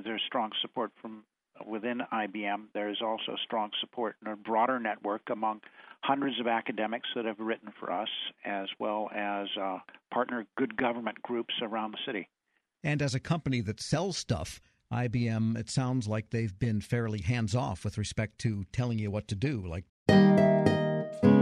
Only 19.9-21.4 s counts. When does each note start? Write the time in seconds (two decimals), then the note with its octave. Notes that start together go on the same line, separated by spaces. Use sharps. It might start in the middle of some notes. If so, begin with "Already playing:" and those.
20.09 D#3 G3 A#3 D#5
20.38 E5
20.66 D#5
21.23 C#3 G#3 B3